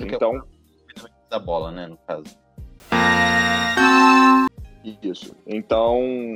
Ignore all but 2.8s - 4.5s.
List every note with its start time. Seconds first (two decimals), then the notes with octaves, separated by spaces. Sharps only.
2.92 F2 A#3 F5 A#6
3.77 C4 F#4 A5 E6 G6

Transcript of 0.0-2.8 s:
Então é da bola, né, no caso.